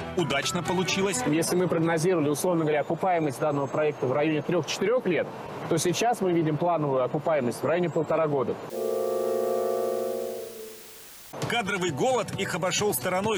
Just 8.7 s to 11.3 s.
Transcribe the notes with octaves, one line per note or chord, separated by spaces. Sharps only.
A#2 F3 A3 A#3 F#4 A4